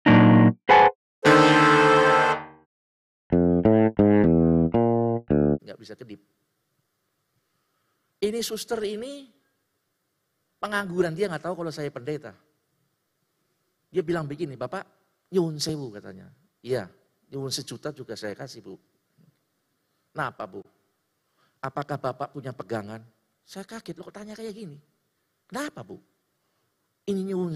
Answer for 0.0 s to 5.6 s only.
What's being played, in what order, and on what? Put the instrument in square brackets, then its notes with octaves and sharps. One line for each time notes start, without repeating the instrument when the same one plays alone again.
[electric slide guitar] A#2 F#3 A#3 D4 D#4
G#4 B4 C5 F#5 G#5 A5
[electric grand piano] D#2 D3 D#3 [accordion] A4 C5
[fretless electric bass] F2
A2
G#2
E2
A#2
D2